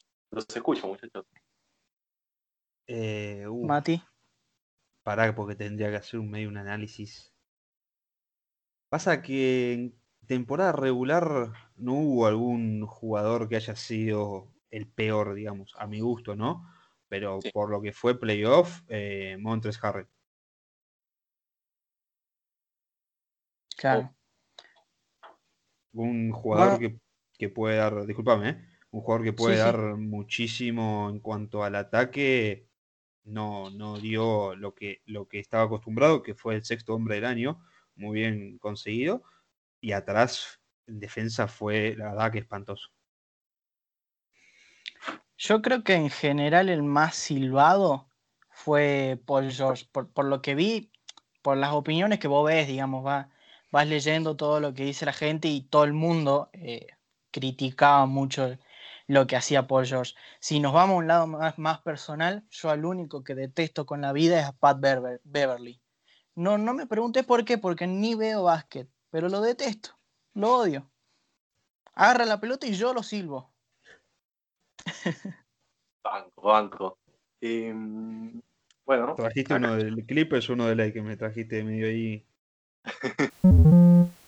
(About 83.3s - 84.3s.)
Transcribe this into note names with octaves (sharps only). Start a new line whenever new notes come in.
F#3
F2
E2
D#3
F3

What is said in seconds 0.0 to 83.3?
Los escucho, muchachos. Eh, uh, Mati. pará, porque tendría que hacer un medio un análisis. Pasa que en temporada regular no hubo algún jugador que haya sido el peor, digamos, a mi gusto, ¿no? Pero Sí. por lo que fue playoff, eh, Montres Harrell. Claro. Un jugador Bueno. que, que puede dar, discúlpame, ¿eh? un jugador que puede Sí, sí. dar muchísimo en cuanto al ataque, no, no dio lo que, lo que estaba acostumbrado, que fue el sexto hombre del año, muy bien conseguido, y atrás en defensa fue la verdad que espantoso. Yo creo que en general el más silbado fue Paul George. Por, por lo que vi, por las opiniones que vos ves, digamos, va, vas leyendo todo lo que dice la gente y todo el mundo eh, criticaba mucho lo que hacía Paul George. Si nos vamos a un lado más, más personal, yo al único que detesto con la vida es a Pat Bever- Beverly. No, no me pregunté por qué, porque ni veo básquet, pero lo detesto, lo odio. Agarra la pelota y yo lo silbo. Banco, banco. Em, bueno, Trajiste acá- uno del Clippers, uno de la que me trajiste medio ahí.